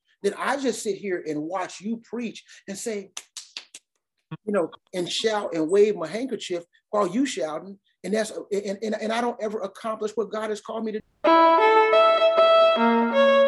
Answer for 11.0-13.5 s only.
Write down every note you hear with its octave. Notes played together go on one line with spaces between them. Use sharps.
E4
A4
E5
E5
A#3
C#5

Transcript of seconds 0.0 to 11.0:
then I just sit here and watch you preach and say, you know, and shout and wave my handkerchief while you shouting. And that's and, and, and I don't ever accomplish what God has called me to